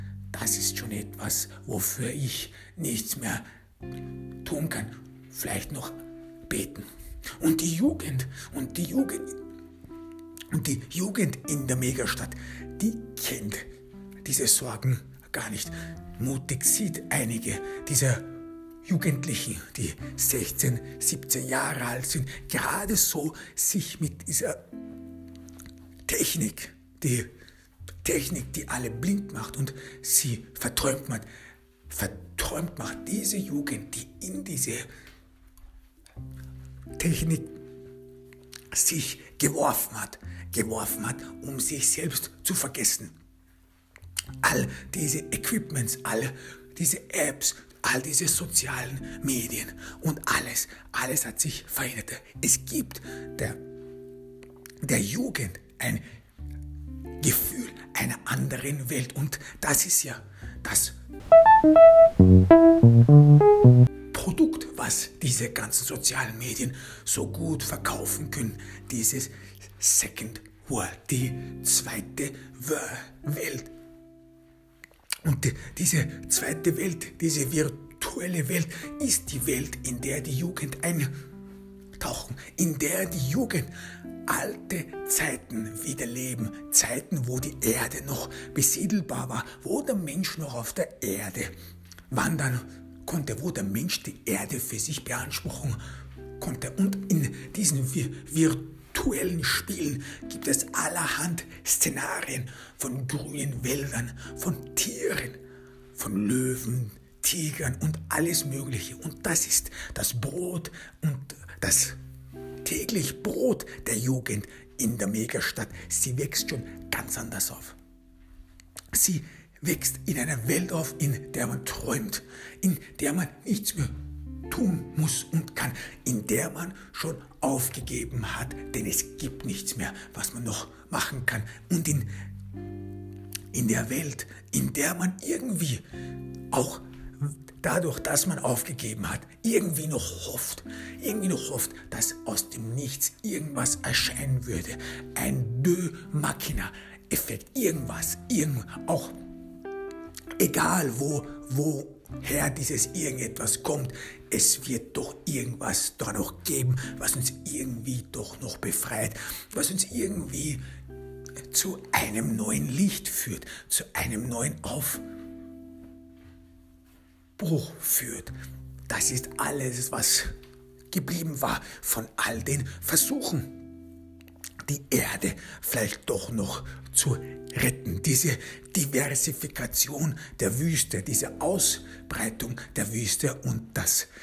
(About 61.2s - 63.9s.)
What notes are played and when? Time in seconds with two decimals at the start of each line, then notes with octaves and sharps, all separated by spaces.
61.32 E5
61.46 A5
61.64 D#4
61.76 E5
62.20 F#2
62.51 E4
62.83 A#2
63.09 D3
63.41 G#4
63.64 B2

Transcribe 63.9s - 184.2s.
Produkt, was diese ganzen sozialen Medien so gut verkaufen können, dieses Second World, die zweite Welt. Und diese zweite Welt, diese virtuelle Welt, ist die Welt, in der die Jugend eintauchen, in der die Jugend alte Zeiten wiederleben, Zeiten, wo die Erde noch besiedelbar war, wo der Mensch noch auf der Erde wandern konnte, wo der Mensch die Erde für sich beanspruchen konnte. Und in diesen virtuellen virtuellen Spielen gibt es allerhand Szenarien von grünen Wäldern, von Tieren, von Löwen, Tigern und alles Mögliche. Und das ist das Brot und das täglich Brot der Jugend in der Megastadt. Sie wächst schon ganz anders auf. Sie wächst in einer Welt auf, in der man träumt, in der man nichts mehr tun muss und kann, in der man schon aufgegeben hat, denn es gibt nichts mehr, was man noch machen kann. Und in, in der Welt, in der man irgendwie auch dadurch, dass man aufgegeben hat, irgendwie noch hofft, irgendwie noch hofft, dass aus dem Nichts irgendwas erscheinen würde. Ein De Machina Effekt, irgendwas, irgend, auch egal wo, wo Herr, dieses irgendetwas kommt, es wird doch irgendwas da noch geben, was uns irgendwie doch noch befreit, was uns irgendwie zu einem neuen Licht führt, zu einem neuen Aufbruch führt. Das ist alles, was geblieben war von all den Versuchen, die Erde vielleicht doch noch zu retten. Diese Diversifikation der Wüste, diese Ausbreitung der Wüste und das